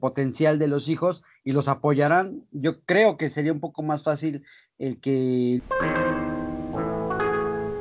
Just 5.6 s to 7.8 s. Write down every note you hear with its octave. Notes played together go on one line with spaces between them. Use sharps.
C5
E2 D#3 C#5
C5
A1 A2 E3
F#4
G#4